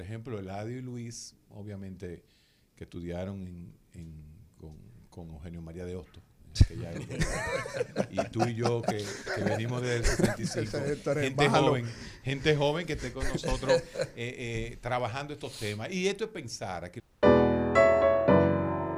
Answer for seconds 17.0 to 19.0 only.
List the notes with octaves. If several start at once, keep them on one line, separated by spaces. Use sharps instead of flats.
E2 B2 G#3 B4 D5
C#5 E5
C#5 E5
F#1 F#2 E3 B4 D5